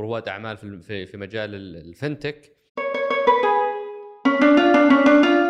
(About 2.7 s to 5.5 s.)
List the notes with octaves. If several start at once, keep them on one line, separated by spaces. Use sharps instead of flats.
C#5
C#5
C#5
B4
G#4
C#4
D4
F4
D4
C#4
D4
F4